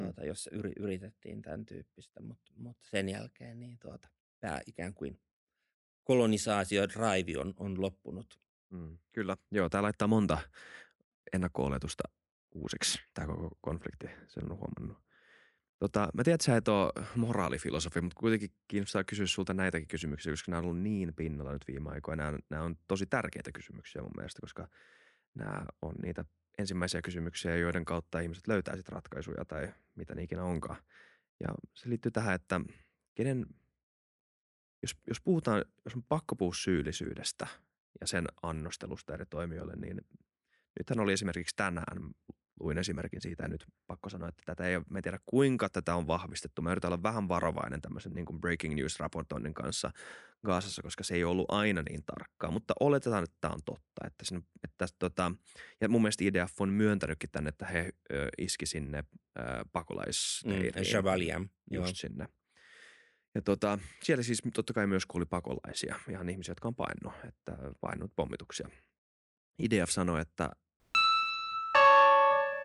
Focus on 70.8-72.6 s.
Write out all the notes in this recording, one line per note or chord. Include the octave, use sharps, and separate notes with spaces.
E6
C#5 D5 A5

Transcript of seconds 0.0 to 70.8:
tuota, jossa yritettiin tämän tyyppistä, mutta, mutta sen jälkeen niin tuota, tämä ikään kuin kolonisaatio-drive on, on loppunut. Mm, kyllä, joo, tämä laittaa monta ennakko-oletusta uusiksi, tämä koko konflikti, sen on huomannut. Tota, mä tiedän, että sä et ole moraalifilosofi, mutta kuitenkin kiinnostaa kysyä sulta näitäkin kysymyksiä, koska nämä on ollut niin pinnalla nyt viime aikoina. Nämä, nämä on tosi tärkeitä kysymyksiä mun mielestä, koska nämä on niitä ensimmäisiä kysymyksiä, joiden kautta ihmiset löytää ratkaisuja tai mitä ne ikinä onkaan. Ja se liittyy tähän, että kenen, jos, jos puhutaan, jos on pakko puhua syyllisyydestä ja sen annostelusta eri toimijoille, niin nythän oli esimerkiksi tänään luin esimerkin siitä ja nyt pakko sanoa, että tätä ei ole, me tiedä kuinka tätä on vahvistettu. Mä yritän olla vähän varovainen tämmöisen niin kuin breaking news raportoinnin kanssa Gaasassa, koska se ei ollut aina niin tarkkaa, mutta oletetaan, että tämä on totta. Että sinne, että tota, ja mun mielestä IDF on myöntänytkin tänne, että he ö, iski sinne ö, pakolaisleiriin. Mm, just joo. sinne. Ja tota, siellä siis totta kai myös kuuli pakolaisia, ihan ihmisiä, jotka on painut, että painut pommituksia. IDF sanoi, että